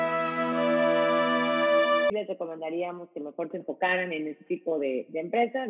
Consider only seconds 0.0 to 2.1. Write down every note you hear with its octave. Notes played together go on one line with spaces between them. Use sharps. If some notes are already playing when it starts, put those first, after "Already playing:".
Already playing: E3 B3 E4 E5
D5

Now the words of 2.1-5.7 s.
les recomendaríamos que mejor se enfocaran en ese tipo de, de empresas.